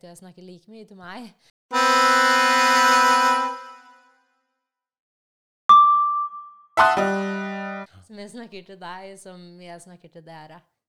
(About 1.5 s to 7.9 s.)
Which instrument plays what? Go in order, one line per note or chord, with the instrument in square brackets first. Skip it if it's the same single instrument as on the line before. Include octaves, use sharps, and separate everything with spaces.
[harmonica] B3 C4 B4
[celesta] D6
[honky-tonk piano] E5 F#5 A5 C6 D#6 F#6
G3 D#5